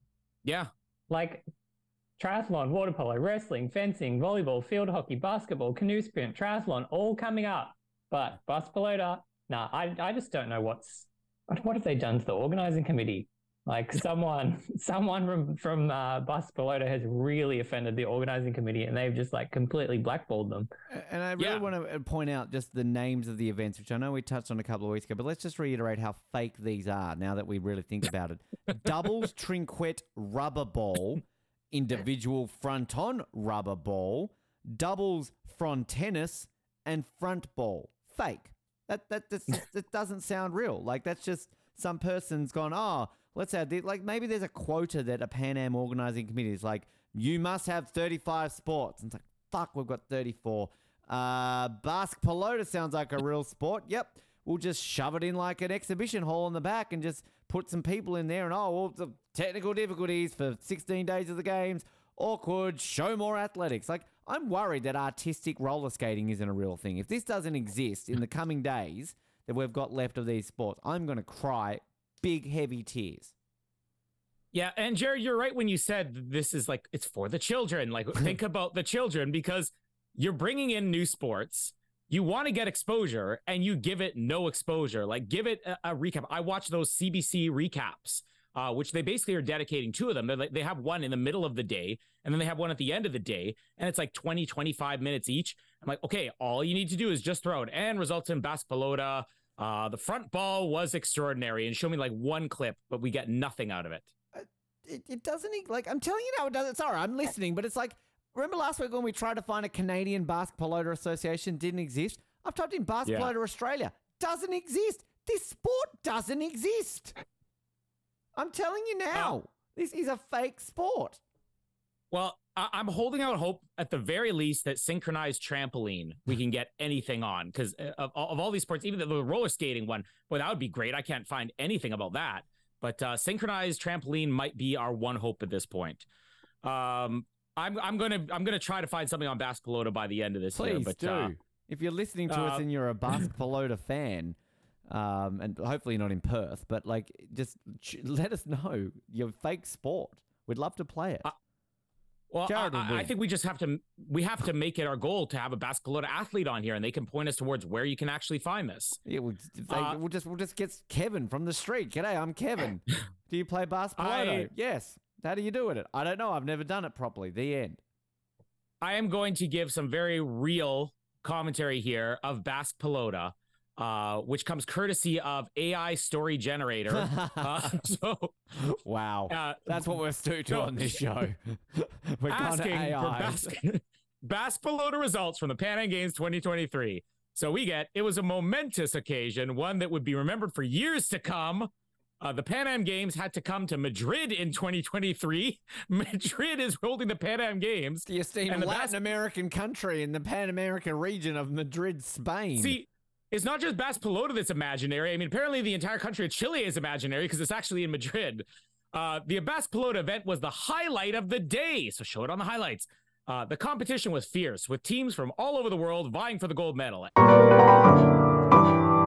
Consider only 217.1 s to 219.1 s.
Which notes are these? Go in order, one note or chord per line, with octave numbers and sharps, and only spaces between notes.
A#2 G3 B3 A#5 C#6
B4 D5
A#4
G4 B4
F#5 A#5
G5 B5
F#2 D3 A#3 E4 B5 D6
G2 E3 G3 B5 D6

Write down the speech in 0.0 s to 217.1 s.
Yeah, Like triathlon, water polo, wrestling, fencing, volleyball, field hockey, basketball, canoe sprint, triathlon, all coming up. But bus pelota, nah, I I just don't know what's what, what have they done to the organizing committee? Like someone someone from from uh, bus pelota has really offended the organizing committee, and they've just like completely blackballed them. And I really Yeah. want to point out just the names of the events, which I know we touched on a couple of weeks ago, but let's just reiterate how fake these are now that we really think about it. Doubles trinquet rubber ball, individual front on rubber ball, doubles front tennis, and front ball. Fake. That that that's, that doesn't sound real. Like that's just some person's gone. Oh, let's add this. Like maybe there's a quota that a Pan Am organizing committee is like, you must have 35 sports. And it's like, fuck, we've got 34. Uh, Basque Pelota sounds like a real sport. Yep. We'll just shove it in like an exhibition hall in the back and just put some people in there. And oh, well, the technical difficulties for 16 days of the games. Awkward. Show more athletics. Like, I'm worried that artistic roller skating isn't a real thing. If this doesn't exist in the coming days, that we've got left of these sports. I'm going to cry big, heavy tears. Yeah, and Jared, you're right when you said this is like it's for the children. Like think about the children because you're bringing in new sports. You want to get exposure and you give it no exposure. Like give it a, a recap. I watch those CBC recaps, uh, which they basically are dedicating two of them. They're like, they have one in the middle of the day and then they have one at the end of the day. And it's like 20, 25 minutes each. I'm like, okay, all you need to do is just throw it and results in Basque Pelota. Uh, the front ball was extraordinary and show me like one clip, but we get nothing out of it. It, it doesn't, like, I'm telling you now, it doesn't. Sorry, I'm listening, but it's like, remember last week when we tried to find a Canadian Basque Pelota Association didn't exist? I've typed in Basque Yeah. Pelota Australia. Doesn't exist. This sport doesn't exist. I'm telling you now, this is a fake sport. Well, I- I'm holding out hope at the very least that synchronized trampoline we can get anything on because of, of all these sports, even the, the roller skating one, well, that would be great. I can't find anything about that, but uh, synchronized trampoline might be our one hope at this point. Um, I'm I'm gonna I'm gonna try to find something on Basque Pelota by the end of this year. Please But do. uh, if you're listening to us uh, and you're a Basque Pelota fan, um, and hopefully not in Perth, but like just let us know your fake sport. We'd love to play it. Well, Jared I, I- think we just have to we have to make it our goal to have a Basque Pelota athlete on here, and they can point us towards where you can actually find this. yeah, we'll, they- uh, we'll just we'll just get Kevin from the street. G'day, I'm Kevin. do you play Basque Pelota? Yes. How do you do it? I don't know. I've never done it properly. The end. I am going to give some very real commentary here of Basque Pelota, uh, which comes courtesy of AI Story Generator. uh, so Wow. uh, That's what we're stoked no. on this show. we're going to asking for AI. Basque, Basque Pelota results from the Pan Am Games 2023. So we get it was a momentous occasion, one that would be remembered for years to come. Uh, the Pan Am Games had to come to Madrid in 2023. Madrid is holding the Pan Am Games. the esteemed And the Latin Basque- American country in the Pan American region of Madrid, Spain. See, it's not just Basque Pelota that's imaginary. I mean, apparently the entire country of Chile is imaginary because it's actually in Madrid. Uh, the Basque Pelota event was the highlight of the day. So show it on the highlights. Uh, the competition was fierce, with teams from all over the world vying for the gold medal.